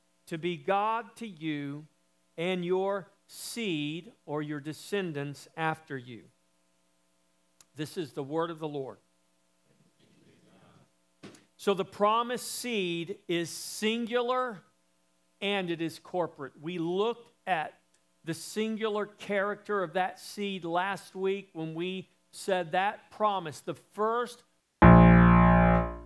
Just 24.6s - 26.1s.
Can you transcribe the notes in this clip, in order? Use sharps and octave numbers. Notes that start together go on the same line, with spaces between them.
A#1